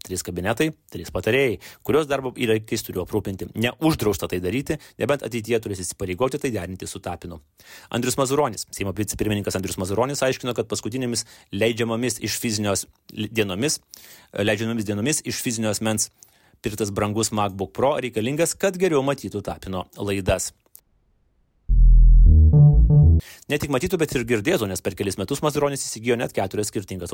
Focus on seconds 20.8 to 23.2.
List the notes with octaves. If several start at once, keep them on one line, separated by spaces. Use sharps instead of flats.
E1
D#2
D3
A1
D3
E2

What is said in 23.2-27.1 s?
Ne tik matytų, bet ir girdėtų, nes per kelis metus Mazuronis įsigijo net keturias skirtingas